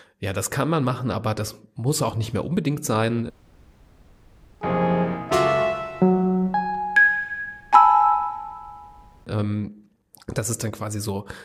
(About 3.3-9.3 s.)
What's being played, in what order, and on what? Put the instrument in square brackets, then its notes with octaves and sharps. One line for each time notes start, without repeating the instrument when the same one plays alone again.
[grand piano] F#1 B1 C3 [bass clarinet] F3 [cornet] G#4
[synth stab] C#2 F4 F#4 [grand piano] F#2 A4 D6 [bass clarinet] C#3 [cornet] E5
[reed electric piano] F#3
G#5
[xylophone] G#6
G#5 A5 B5 E6